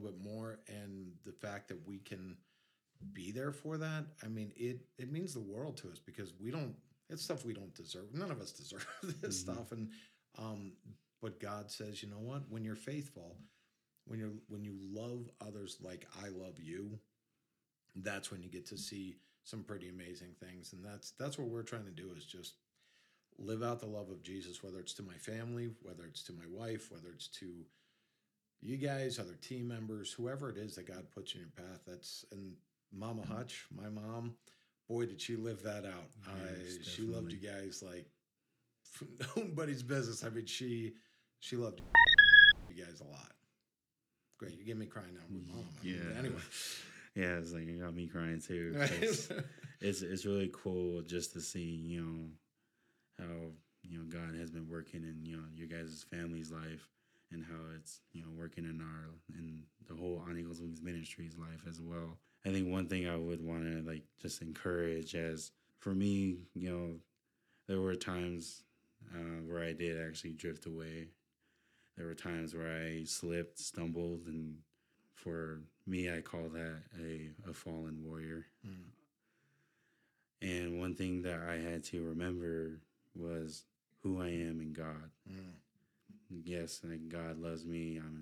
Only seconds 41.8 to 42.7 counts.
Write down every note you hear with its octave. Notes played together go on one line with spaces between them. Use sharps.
A#5
A#6
G#6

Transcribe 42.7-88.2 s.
you guys a lot. Great you get me crying now with mom I Yeah. but anyway. Yeah, it's like it got me crying too. It's, it's it's really cool just to see, you know, how, you know, God has been working in, you know, your guys' family's life and how it's, you know, working in our in the whole On Eagles Wings Ministries life as well. I think one thing I would want to like just encourage as for me, you know, there were times uh, where I did actually drift away. There were times where I slipped, stumbled, and for me, I call that a, a fallen warrior. Mm. And one thing that I had to remember was who I am in God. Mm. Yes, like God loves me. I'm